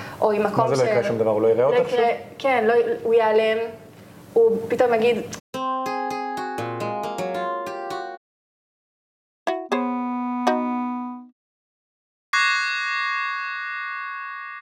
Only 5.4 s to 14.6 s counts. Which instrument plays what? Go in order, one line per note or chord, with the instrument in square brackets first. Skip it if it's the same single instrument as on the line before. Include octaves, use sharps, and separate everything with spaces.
[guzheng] C4
G#4
G#4
F#4
A#2
G#3
A#3
F#3
F4
G4
F#4
[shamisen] E4 F#4
[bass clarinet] B3 [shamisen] G#4 C5 C#5
[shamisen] D#4 F#4
[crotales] C#6 D6 F#6 G#6 A#6 C7